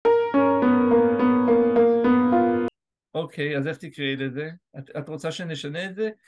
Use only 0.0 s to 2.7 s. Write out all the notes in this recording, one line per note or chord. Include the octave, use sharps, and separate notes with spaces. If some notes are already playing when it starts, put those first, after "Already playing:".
A#4
C#4
B3
A#3
B3
A#3
A#3
B3
F4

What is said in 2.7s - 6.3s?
אוקיי, אז איך תקראי לזה? את, את רוצה שנשנה את זה?